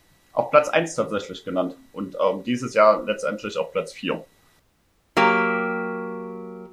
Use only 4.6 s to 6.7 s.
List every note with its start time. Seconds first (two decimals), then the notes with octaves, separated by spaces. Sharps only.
5.17 F#3 A#3 G4